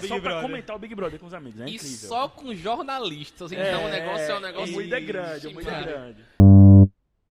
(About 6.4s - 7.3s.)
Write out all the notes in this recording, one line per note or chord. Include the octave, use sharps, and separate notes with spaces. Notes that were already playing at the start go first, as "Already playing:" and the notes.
Already playing: G2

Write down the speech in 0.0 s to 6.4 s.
Big só pra Brother. comentar o Big Brother com os amigos, é E incrível. só com jornalistas, então o negócio é um negócio... O moído é grande, o moído é grande.